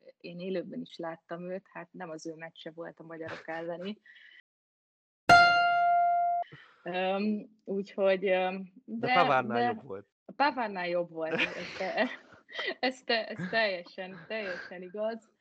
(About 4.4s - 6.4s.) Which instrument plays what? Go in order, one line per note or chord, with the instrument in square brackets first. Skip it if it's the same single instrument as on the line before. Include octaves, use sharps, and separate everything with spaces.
[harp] F5